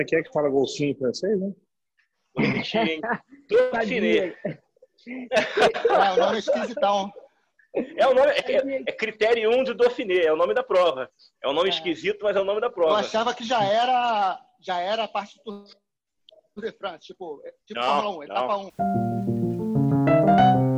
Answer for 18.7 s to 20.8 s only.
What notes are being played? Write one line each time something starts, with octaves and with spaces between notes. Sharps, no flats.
G3 F5
A#2
G3
A#2
F3
A3
C#3
C#3
D#3 E5
G3 F5
C3 F#5
C3